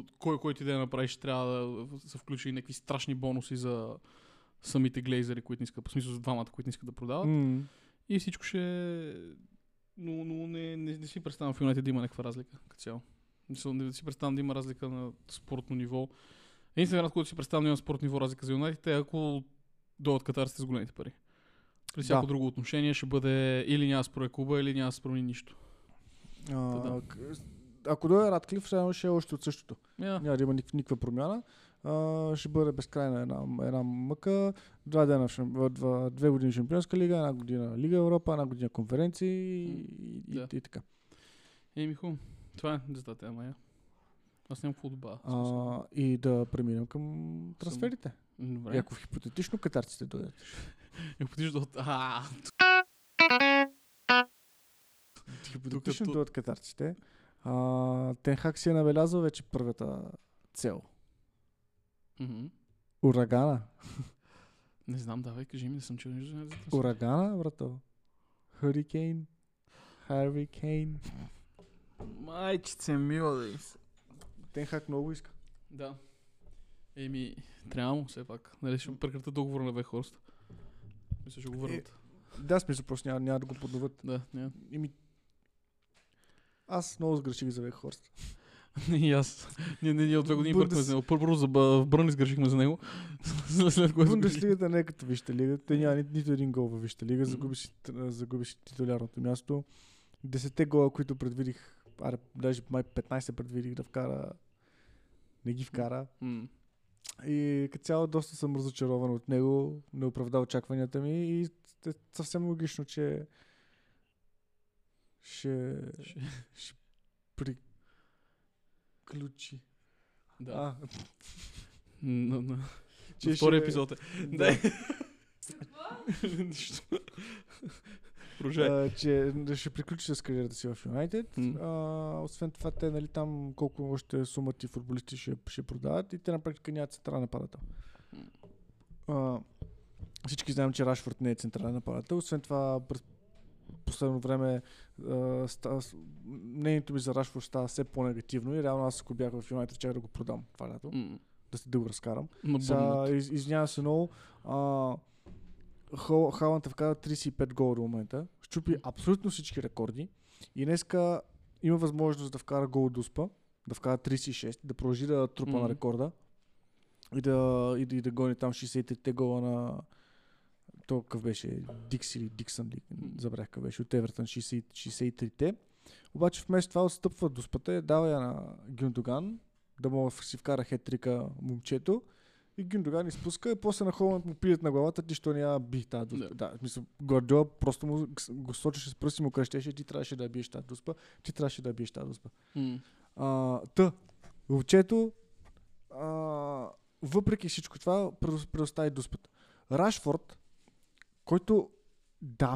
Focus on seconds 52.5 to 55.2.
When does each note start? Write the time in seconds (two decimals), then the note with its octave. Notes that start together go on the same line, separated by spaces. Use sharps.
52.61 F#4
53.20 E4
53.30 B3
53.40 C#4
54.10 B3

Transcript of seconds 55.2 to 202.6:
Хипотетично дойдат катарците. А, Тенхак си е набелязал вече първата цел. мгм. Урагана. Не знам, давай, кажи ми, не съм чул нищо за трансфер. Урагана, брато. Хурикейн. Харви Кейн. Майчице мила да Тенхак много иска. Да. Еми, трябва му все пак. Нали, ще прекратят договора на Вехорст. Мисля, ще го върнат. Да, смисъл, просто няма, няма да го подноват. Да, не. Ими... Аз много сгреших за Вехорст. И аз. Ние, ние, ние от две години Бундес- за него. Първо за в Брън изгрешихме за него. След- което... Бундеслигата не е като Вижте лига. Те няма ни, нито един гол във Вижте лига. Загуби си, загуби си титулярното място. Десете гола, които предвидих, аре, даже май 15 предвидих да вкара, не ги вкара. М. И като цяло доста съм разочарован от него, не оправда очакванията ми и е съвсем логично, че ще, Ще- ще приключи. Да. А, На, на, че втори ще- епизод е. Да. Продължай. че ще приключи с кариерата си в Юнайтед. А, освен това, те нали, там колко още сумати футболисти ще, ще продават и те на практика нямат централен нападател. А, всички знаем, че Рашфорд не е централен нападател. Освен това, през последно време а, ста, мнението ми за Рашфорд става все по-негативно и реално аз ако бях в Юнайтед, чак да го продам това лято, М. да се да го разкарам. Сега, из, извинявам се много. А, Хол- Халанд е вкара 35 гола до момента. Щупи абсолютно всички рекорди. И днеска има възможност да вкара гол до Успа, да вкара 36, да продължи да трупа Мгм. на рекорда и да, и, да, и да гони там 63-те гола на то какъв беше Дикс или Диксън ли, забравях какъв беше, от Евертън 60, 63-те. Обаче вместо това отстъпва до спата и дава я на Гюндоган, да мога да си вкара хетрика момчето. И Гюндоган изпуска и после на Холанд му пият на главата, ти що няма би тази дуспа. Да. Да, в смисъл, Гвардиола просто му го сочеше с пръсти му крещеше, ти трябваше да биеш тази дуспа, ти трябваше да биеш тази дуспа. М. А, та, момчето, а, въпреки всичко това, предо- предостави дуспата. Рашфорд, който да,